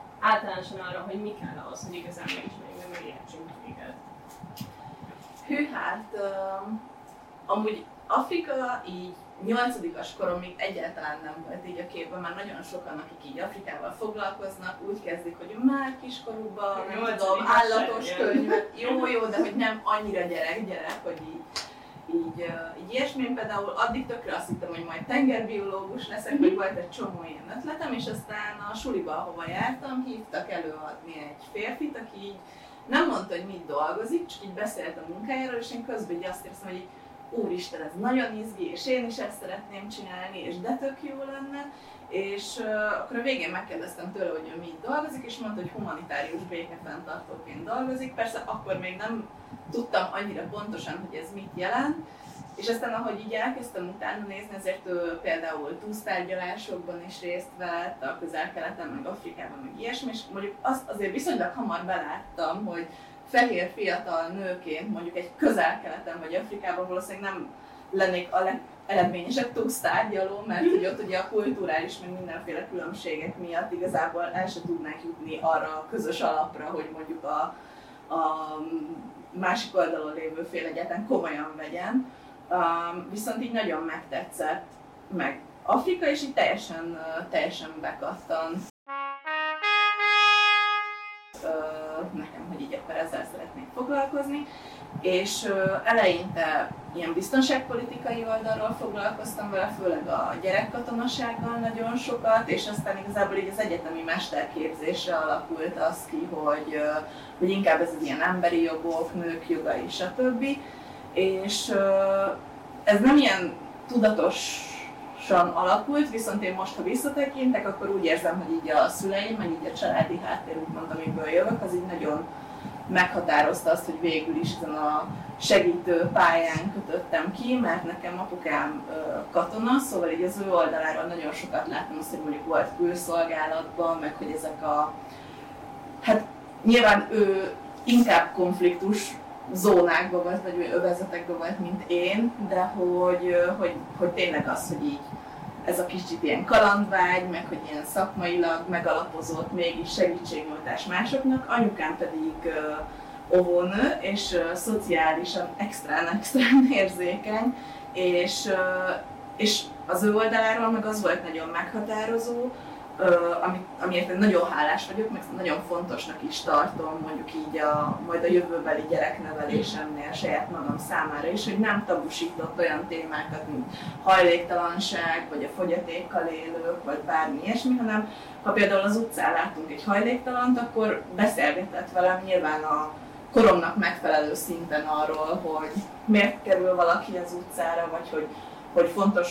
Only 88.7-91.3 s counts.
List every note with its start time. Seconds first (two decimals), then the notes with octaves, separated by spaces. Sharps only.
88.88 C#4
89.26 D#4
89.63 G#4
90.00 G#4